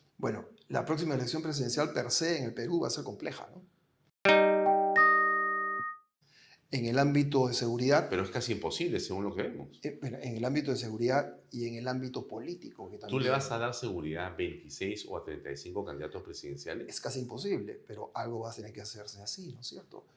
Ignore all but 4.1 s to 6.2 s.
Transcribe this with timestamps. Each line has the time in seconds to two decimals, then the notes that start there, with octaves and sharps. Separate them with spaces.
4.25 G3 D#4
4.66 G5
4.96 D#6 A#6